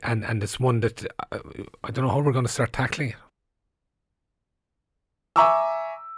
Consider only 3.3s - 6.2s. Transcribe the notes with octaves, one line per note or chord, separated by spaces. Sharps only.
E5 G#5 A#5 C#6 D6 E6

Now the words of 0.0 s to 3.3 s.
And, and it's one that uh, I don't know how we're going to start tackling it.